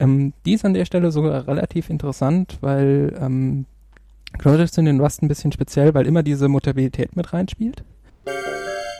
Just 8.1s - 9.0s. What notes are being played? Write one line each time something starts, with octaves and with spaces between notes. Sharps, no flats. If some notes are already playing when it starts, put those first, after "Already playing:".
C#3 G4 F5 G6 C#7
D2
D5 E6 G#6